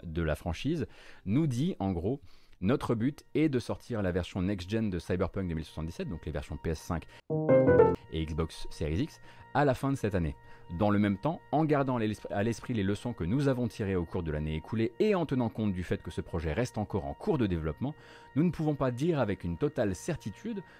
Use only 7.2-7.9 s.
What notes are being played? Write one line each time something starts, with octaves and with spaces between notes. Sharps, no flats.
D#3
C3 C5
F2 B4
A4